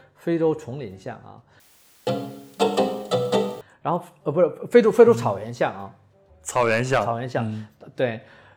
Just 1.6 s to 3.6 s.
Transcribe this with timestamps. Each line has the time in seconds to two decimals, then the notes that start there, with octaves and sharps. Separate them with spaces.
2.07 C#2 G#2 C#3
2.60 D4 F4 F#4 A4 A#4 C#5
2.77 G#3 C4 D#4 E4 F#4 G4
3.11 B2 B3 D5 E5
3.32 B3 D#4 E4 G4 A4 D#5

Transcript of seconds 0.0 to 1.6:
非洲丛林象啊。